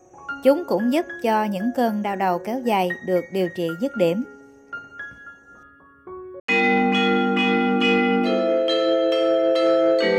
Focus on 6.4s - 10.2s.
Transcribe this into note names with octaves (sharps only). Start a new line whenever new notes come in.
G3 B3 D4 F4 A#4
G3 B3 D4 F4 A#4
G3 B3 D4 F4 A#4
G3 B3 D4 F4 A#4
E4 A4 C5 E5
E4 A4 C5 E5
E4 A4 C5 E5
E4 A4 C5 E5
F#3 A3 D4 G4 B4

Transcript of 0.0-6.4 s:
Chúng cũng giúp cho những cơn đau đầu kéo dài được điều trị dứt điểm.